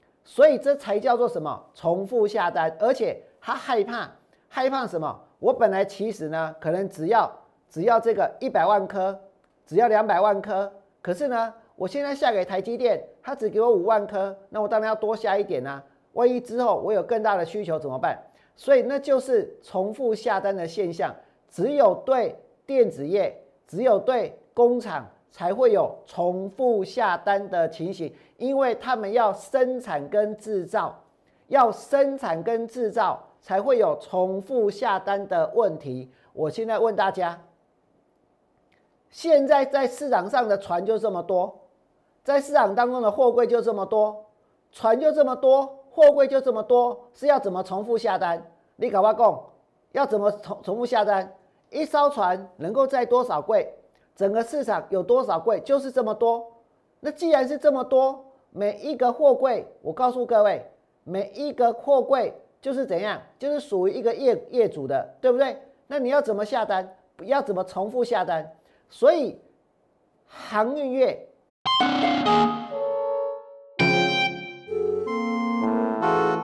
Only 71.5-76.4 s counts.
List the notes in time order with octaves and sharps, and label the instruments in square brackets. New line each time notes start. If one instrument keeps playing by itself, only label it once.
[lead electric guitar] C6
[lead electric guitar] C4 D4 [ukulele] F#5
[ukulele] F5 F#5
[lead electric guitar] A#3 D#5 [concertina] G#4
[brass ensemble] A4 A#4 C#5
[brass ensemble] E2 C4 F4 [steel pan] C#3 F3 [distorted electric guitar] G5
[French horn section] F#2 F#4 G#4 [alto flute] A4
[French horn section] A#3 C4 [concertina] C6
[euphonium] A2 [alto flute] A#4
[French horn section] E3 A3 C#4 [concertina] F4 F#4 A4 [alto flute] G#4